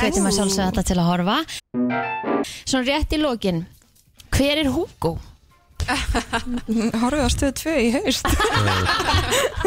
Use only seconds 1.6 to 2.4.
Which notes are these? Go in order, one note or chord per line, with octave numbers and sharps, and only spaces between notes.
B2
A#4 E5 F5 G5
A5
G#3 A#3 C#4 D4 E4 G4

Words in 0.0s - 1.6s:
Hvetum að sjálfsögða þetta til að horfa.